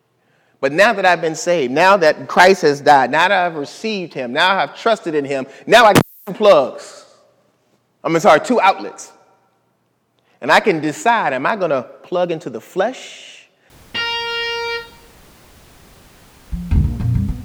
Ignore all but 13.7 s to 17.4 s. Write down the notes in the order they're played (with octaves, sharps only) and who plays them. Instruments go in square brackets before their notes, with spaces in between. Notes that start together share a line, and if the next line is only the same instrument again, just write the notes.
[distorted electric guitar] A#4
[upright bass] F3
D#1 D3
A#1
F2 A#2
F2 G3
B3